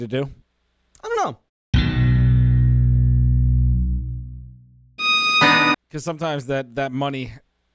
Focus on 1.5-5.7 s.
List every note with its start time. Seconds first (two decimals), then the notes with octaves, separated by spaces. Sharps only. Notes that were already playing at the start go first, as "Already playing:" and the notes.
1.74 B1 B2 D#3
5.01 D#6
5.41 B3 D4 D#4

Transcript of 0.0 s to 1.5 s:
to do? I don't know.